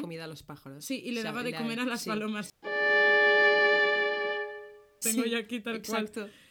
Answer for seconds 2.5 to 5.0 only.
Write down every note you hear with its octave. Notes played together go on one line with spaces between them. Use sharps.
G#4 D5